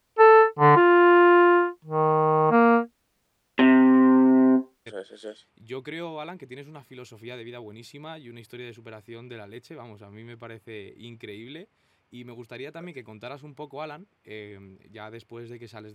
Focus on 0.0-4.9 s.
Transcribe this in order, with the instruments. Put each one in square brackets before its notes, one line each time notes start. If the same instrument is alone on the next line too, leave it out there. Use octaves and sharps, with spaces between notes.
[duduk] A4
D3
F4
D#3
A#3
[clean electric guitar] C3